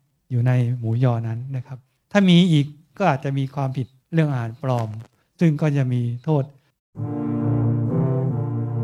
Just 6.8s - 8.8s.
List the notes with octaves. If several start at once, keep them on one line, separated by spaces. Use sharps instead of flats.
A#2 D3
C3 E3
A#2 D3